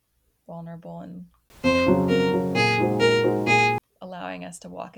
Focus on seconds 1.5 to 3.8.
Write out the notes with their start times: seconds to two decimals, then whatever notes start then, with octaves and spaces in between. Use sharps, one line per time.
1.64 F2 C5
1.86 C#3 F#3
2.09 F2 A#4
2.32 C#3 F#3
2.55 A#2 G#4
2.78 G#3 D#4 F#4 C5
3.00 A#2 A#4
3.24 G#3 D#4 F#4 C5
3.47 A#2 G#4